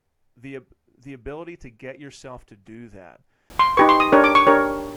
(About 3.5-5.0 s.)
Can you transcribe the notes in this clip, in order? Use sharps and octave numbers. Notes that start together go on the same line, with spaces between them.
C6
D#4 G4 B4 C#6
C6
D#6
D4 G4 A#4 C#5
D6
C#6
D4 G4 A#4 C#5